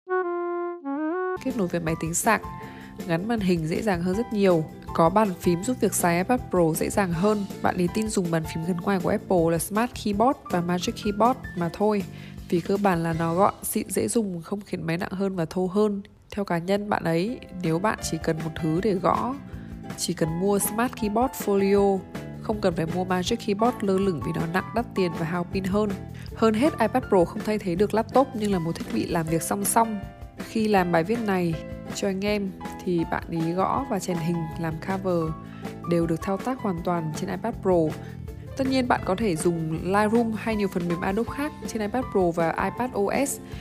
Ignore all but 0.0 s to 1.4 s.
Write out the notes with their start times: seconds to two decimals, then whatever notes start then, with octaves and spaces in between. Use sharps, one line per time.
0.09 F#4
0.23 F4
0.83 C#4
0.99 D#4
1.14 F#4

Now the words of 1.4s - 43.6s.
kết nối với máy tính sạc. Gắn màn hình dễ dàng hơn rất nhiều. Có bàn phím giúp việc xài iPad Pro dễ dàng hơn. Bạn lý tin dùng bàn phím gắn ngoài của Apple là Smart Keyboard và Magic Keyboard mà thôi. Vì cơ bản là nó gọn, xịn dễ dùng, không khiến máy nặng hơn và thô hơn. Theo cá nhân bạn ấy, nếu bạn chỉ cần một thứ để gõ chỉ cần mua Smart Keyboard Folio không cần phải mua Magic Keyboard lơ lửng vì nó nặng đắt tiền và hao pin hơn. Hơn hết, iPad Pro không thay thế được laptop nhưng là một thiết bị làm việc song song. Khi làm bài viết này cho anh em thì bạn ý gõ và chèn hình làm cover đều được thao tác hoàn toàn trên iPad Pro. Tất nhiên bạn có thể dùng Lightroom hay nhiều phần mềm Adobe khác trên iPad Pro và iPad OS.